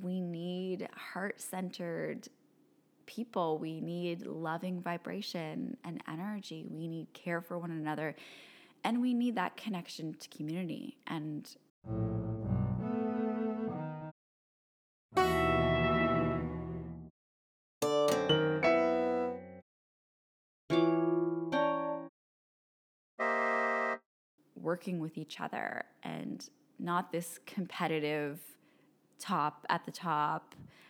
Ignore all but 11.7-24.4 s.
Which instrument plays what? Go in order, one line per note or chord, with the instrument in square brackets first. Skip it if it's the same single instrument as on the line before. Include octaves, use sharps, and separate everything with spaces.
[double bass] A#1 A2
B1 G2
A3 B3
D#3
[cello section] D#2 B2 E3 [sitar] F#4 [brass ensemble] E5
[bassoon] D3 [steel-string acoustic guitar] D5
[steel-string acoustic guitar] F#2 C4
[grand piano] D#3 A#4 F#7
[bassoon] B3 [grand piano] E4 E5 C#7
[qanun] E3 C#5 D6 [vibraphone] F4
[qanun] C#4 G5 A#5 [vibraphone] D5 A5
[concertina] A#3 G4 C5 D#5 E5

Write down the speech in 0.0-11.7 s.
We need heart centered people. We need loving vibration and energy. We need care for one another. And we need that connection to community and